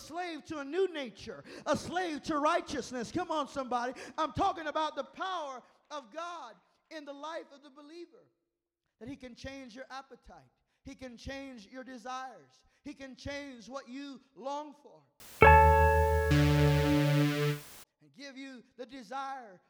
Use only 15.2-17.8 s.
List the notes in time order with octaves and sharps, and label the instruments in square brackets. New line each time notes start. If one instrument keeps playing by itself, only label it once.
[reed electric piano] D#2 [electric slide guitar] A4 C#5 A5
[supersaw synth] D3